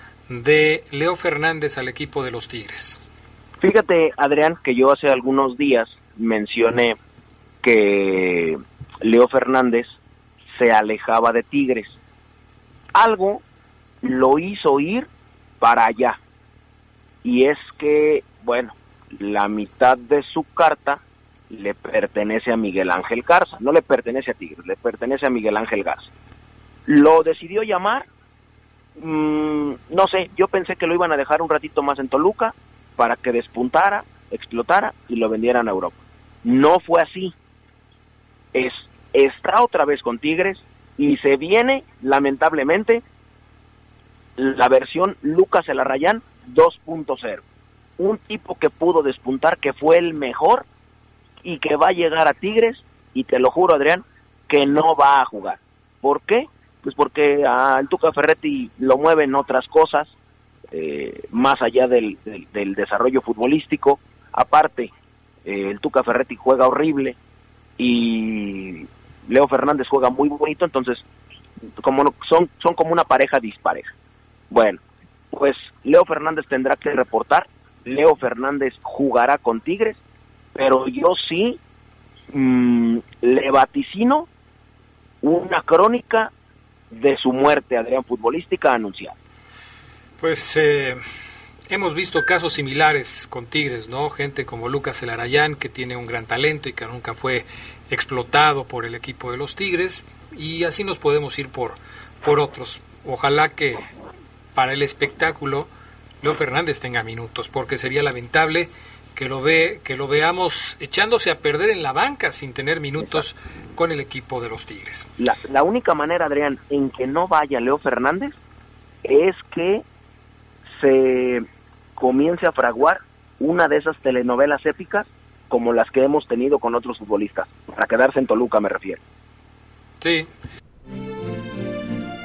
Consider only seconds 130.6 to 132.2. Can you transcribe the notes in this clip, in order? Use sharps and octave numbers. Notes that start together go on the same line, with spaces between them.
C3 G3 D4 A4
A2 F3 A#3 F4 C5
A#2 G3 D4 F4 D5
A2 F3 A#3 D4 F5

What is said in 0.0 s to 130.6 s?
de Leo Fernández al equipo de los Tigres? Fíjate, Adrián, que yo hace algunos días mencioné que Leo Fernández se alejaba de Tigres. Algo lo hizo ir para allá. Y es que, bueno, la mitad de su carta le pertenece a Miguel Ángel Garza, no le pertenece a Tigres, le pertenece a Miguel Ángel Garza. Lo decidió llamar, mm, no sé, yo pensé que lo iban a dejar un ratito más en Toluca para que despuntara, explotara y lo vendieran a Europa. No fue así. Es, está otra vez con Tigres y se viene, lamentablemente, la versión Lucas Elarrayán 2.0. Un tipo que pudo despuntar, que fue el mejor y que va a llegar a Tigres y te lo juro Adrián que no va a jugar. ¿Por qué? Pues porque al Tuca Ferretti lo mueven otras cosas eh, más allá del, desarrollo futbolístico. Aparte, eh, el Tuca Ferretti juega horrible y Leo Fernández juega muy bonito, entonces como son, son como una pareja dispareja. Bueno, pues Leo Fernández tendrá que reportar, Leo Fernández jugará con Tigres pero yo sí mm, le vaticino una crónica de su muerte, Adrián, futbolística anunciada. Pues eh, hemos visto casos similares con Tigres, ¿no? Gente como Lucas Elarayán, que tiene un gran talento y que nunca fue explotado por el equipo de los Tigres, y así nos podemos ir por, por otros. Ojalá que para el espectáculo Leo Fernández tenga minutos, porque sería lamentable que lo ve que lo veamos echándose a perder en la banca sin tener minutos con el equipo de los Tigres. La, la única manera, Adrián, en que no vaya Leo Fernández es que se comience a fraguar una de esas telenovelas épicas como las que hemos tenido con otros futbolistas, para quedarse en Toluca me refiero. Sí,